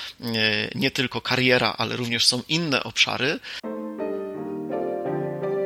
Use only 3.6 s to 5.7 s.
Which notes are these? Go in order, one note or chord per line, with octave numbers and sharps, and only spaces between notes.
A3 D#4 A4 C5
G3 D4 A4 D#5
D#3 G3 A#3
G3 C4 F4 A4 D5
D3 F3 C4 G4 D5
G3 C4 G4 D5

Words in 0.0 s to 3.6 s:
e, nie tylko kariera, ale również są inne obszary